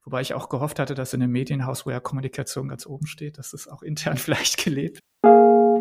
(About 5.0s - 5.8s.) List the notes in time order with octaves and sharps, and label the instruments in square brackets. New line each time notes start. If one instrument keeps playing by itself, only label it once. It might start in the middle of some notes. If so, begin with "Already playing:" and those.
[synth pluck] A#3 [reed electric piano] G#4 F5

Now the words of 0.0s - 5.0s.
Wobei ich auch gehofft hatte, dass in einem Medienhaus, wo ja Kommunikation ganz oben steht, dass das auch intern vielleicht gelebt